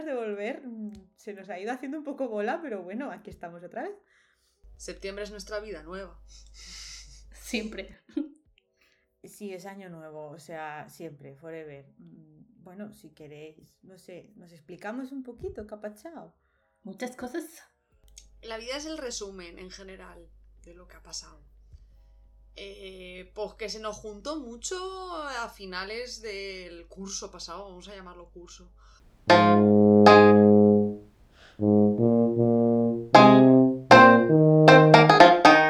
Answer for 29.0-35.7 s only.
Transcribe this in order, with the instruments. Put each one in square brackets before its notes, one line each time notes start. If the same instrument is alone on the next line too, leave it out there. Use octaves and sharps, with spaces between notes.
[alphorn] G#2 [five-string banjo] F3 F4
[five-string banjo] G#3 G#4
[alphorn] G#2
A#2
A#2
[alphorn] C3 [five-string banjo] G#3 G#4
[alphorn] A#2 [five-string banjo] C4 C5
[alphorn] D#3
[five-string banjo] C4 C5
A#3 A#4
G#4
F3 F4
D#3 D#4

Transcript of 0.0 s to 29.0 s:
de volver. Se nos ha ido haciendo un poco bola, pero bueno, aquí estamos otra vez. Septiembre es nuestra vida nueva. Siempre. Sí, es año nuevo, o sea, siempre, forever. Mm, Bueno, si queréis, no sé, nos explicamos un poquito, capachao. Muchas cosas. La vida es el resumen en general de lo que ha pasado. Eh, pues que se nos juntó mucho a finales del curso pasado, vamos a llamarlo curso,